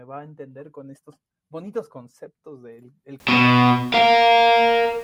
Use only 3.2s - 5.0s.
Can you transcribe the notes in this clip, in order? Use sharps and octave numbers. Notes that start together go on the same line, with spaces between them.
B2
A#4 F5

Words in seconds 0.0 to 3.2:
va a entender con estos bonitos conceptos del